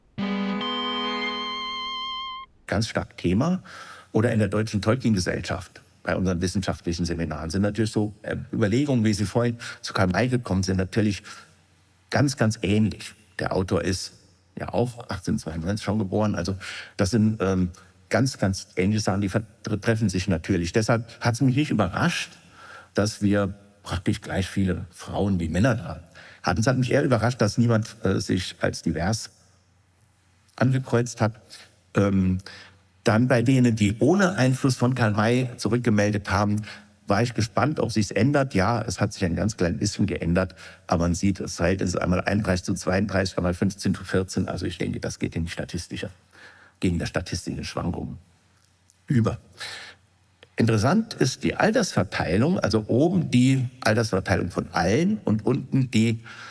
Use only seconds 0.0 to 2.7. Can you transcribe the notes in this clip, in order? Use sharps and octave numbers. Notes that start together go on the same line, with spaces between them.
G3 G#3 B3
C6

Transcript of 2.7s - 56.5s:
ganz stark Thema. Oder in der Deutschen Tolkien-Gesellschaft, bei unseren wissenschaftlichen Seminaren, sind natürlich so äh, Überlegungen, wie Sie vorhin zu Karl May gekommen sind, natürlich ganz, ganz ähnlich. Der Autor ist ja auch 1892 schon geboren. Also das sind ähm, ganz, ganz ähnliche Sachen, die treffen sich natürlich. Deshalb hat es mich nicht überrascht, dass wir praktisch gleich viele Frauen wie Männer da hatten. Es hat mich eher überrascht, dass niemand äh, sich als divers angekreuzt hat. Ähm, dann bei denen, die ohne Einfluss von Karl May zurückgemeldet haben, war ich gespannt, ob sich es ändert. Ja, es hat sich ein ganz klein bisschen geändert, aber man sieht, es ist einmal 31 zu 32, einmal 15 zu 14. Also ich denke, das geht in die statistische, gegen der statistischen Schwankungen über. Interessant ist die Altersverteilung, also oben die Altersverteilung von allen und unten die,